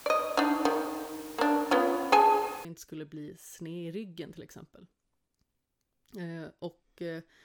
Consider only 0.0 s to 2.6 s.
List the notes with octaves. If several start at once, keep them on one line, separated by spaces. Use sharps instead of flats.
D5 D#5
D4 D#4
D#3
A#3 D4
B3 C#4 F4
G#4 G#5 A5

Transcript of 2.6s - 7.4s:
inte skulle bli sned i ryggen till exempel. Eh, och eh,